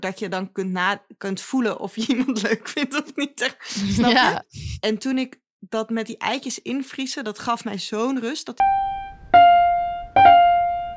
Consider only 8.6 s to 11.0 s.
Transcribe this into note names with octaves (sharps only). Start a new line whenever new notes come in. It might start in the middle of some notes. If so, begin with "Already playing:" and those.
Already playing: G5
F5
G5
F5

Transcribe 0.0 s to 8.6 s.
dat je dan kunt, na, kunt voelen of je iemand leuk vindt of niet. Snap Ja. je? En toen ik dat met die eitjes invriezen, dat gaf mij zo'n rust, dat